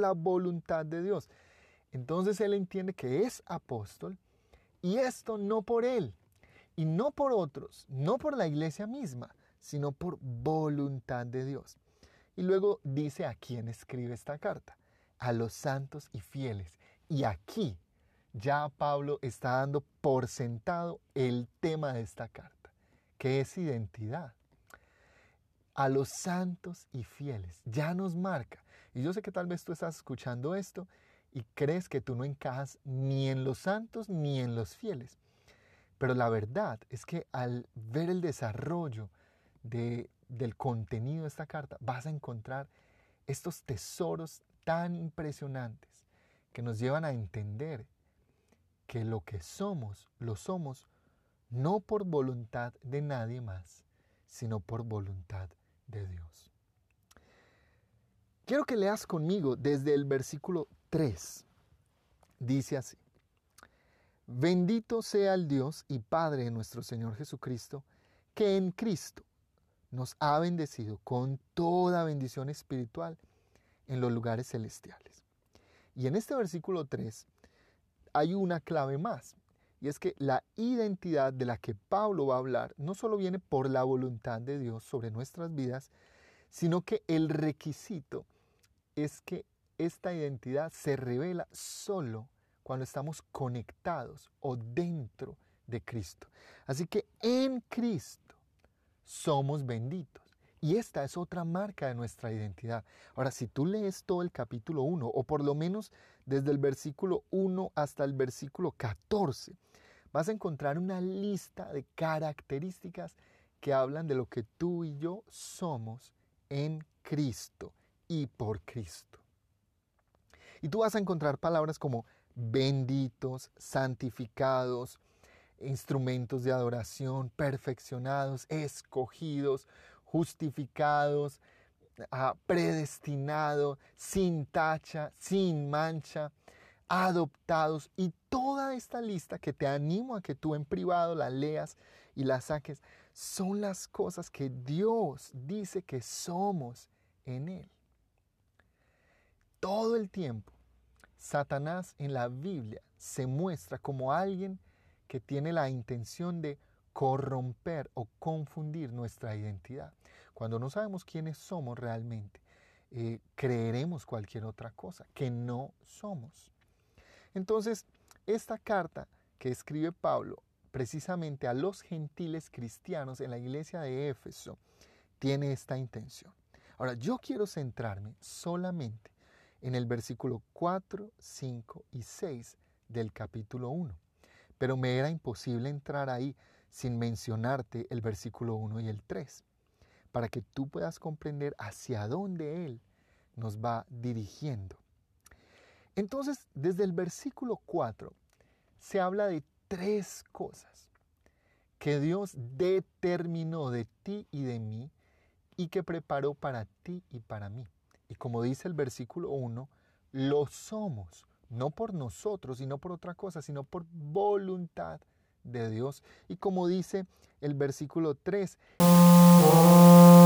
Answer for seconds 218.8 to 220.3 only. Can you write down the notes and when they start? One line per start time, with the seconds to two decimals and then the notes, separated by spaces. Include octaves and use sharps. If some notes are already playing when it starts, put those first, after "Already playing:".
Already playing: F3
219.40 D#3
219.51 E3
219.63 F3